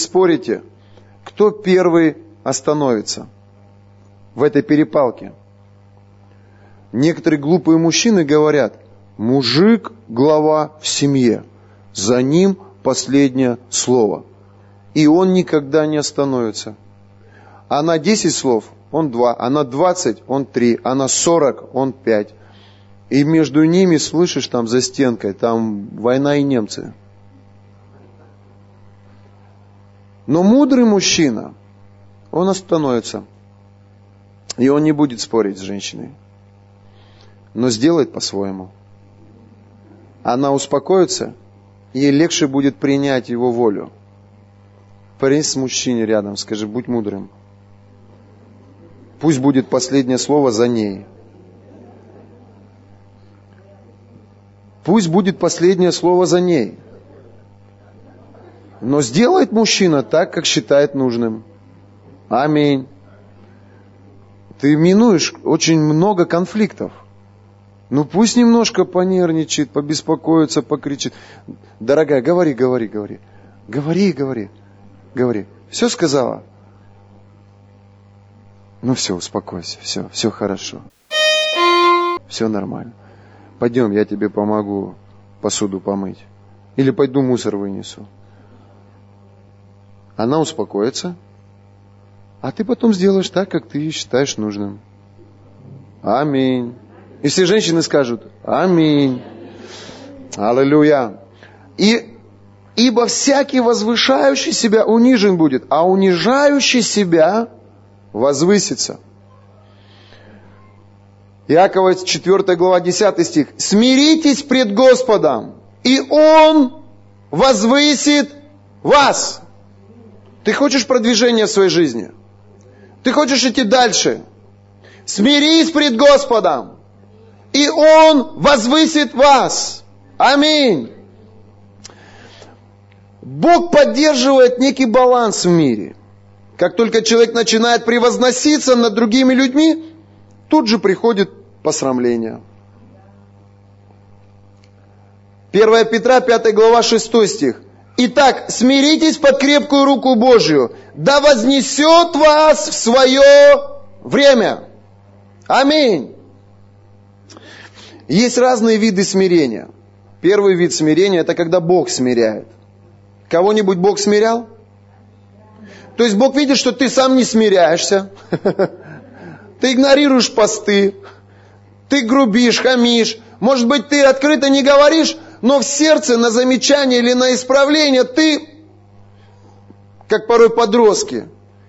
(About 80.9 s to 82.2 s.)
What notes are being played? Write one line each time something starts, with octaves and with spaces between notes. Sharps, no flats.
D#5
F4